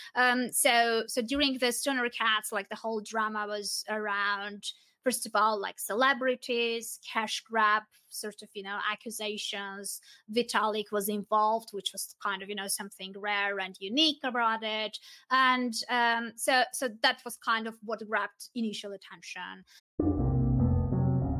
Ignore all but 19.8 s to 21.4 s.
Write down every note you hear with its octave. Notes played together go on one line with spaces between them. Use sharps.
F2 D4
B1 C3 A#3
F1 F2 A3 B3
C3 F#3
D1 G1 C#3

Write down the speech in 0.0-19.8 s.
Um, so so during the Stoner Cats, like the whole drama was around first of all, like celebrities, cash grab, sort of, you know, accusations. Vitalik was involved, which was kind of, you know, something rare and unique about it. And um, so, so that was kind of what grabbed initial attention.